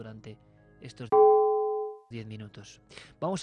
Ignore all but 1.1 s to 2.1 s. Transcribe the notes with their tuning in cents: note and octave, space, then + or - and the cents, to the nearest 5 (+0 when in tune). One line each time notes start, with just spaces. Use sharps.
G#4 +40 G5 +0 C6 -35